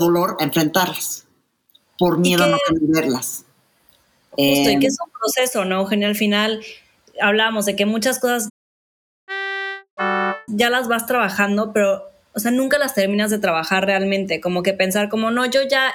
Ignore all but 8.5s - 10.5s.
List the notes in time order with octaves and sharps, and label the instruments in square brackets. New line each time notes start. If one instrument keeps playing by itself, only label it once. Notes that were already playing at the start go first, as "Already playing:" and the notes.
[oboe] G4
[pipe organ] G3 F#4 [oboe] A4